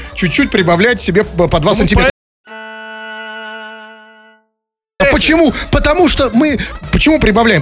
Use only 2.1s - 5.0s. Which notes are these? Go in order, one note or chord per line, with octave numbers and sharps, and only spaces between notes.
A3 F#6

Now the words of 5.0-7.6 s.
поэтому. Почему? Потому что мы... Почему прибавляем?